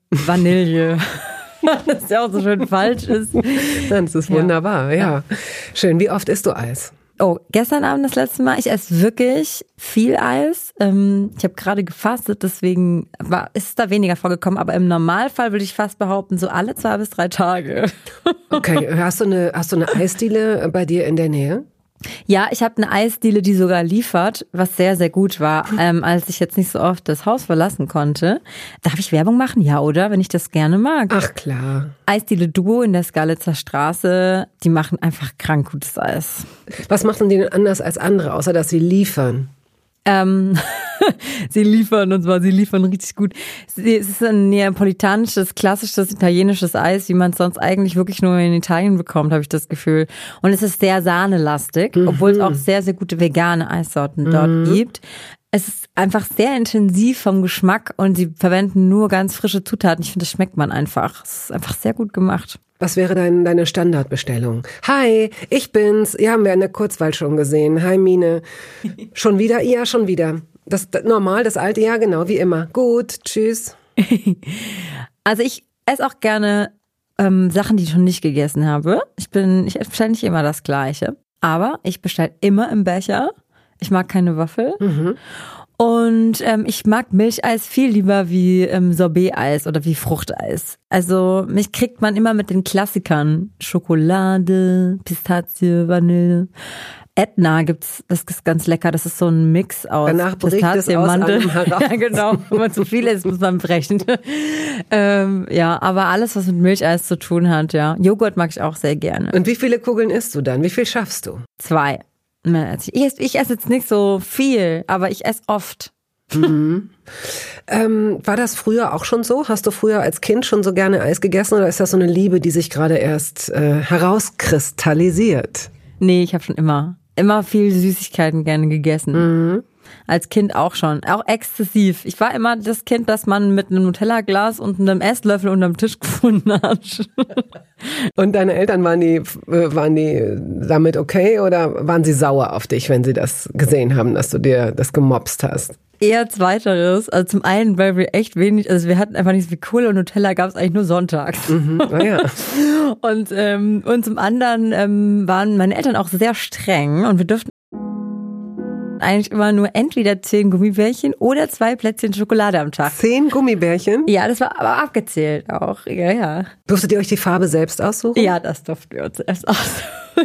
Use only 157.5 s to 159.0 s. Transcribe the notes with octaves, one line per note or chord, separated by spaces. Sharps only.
F3 G#3 B3
F3 G#3 B3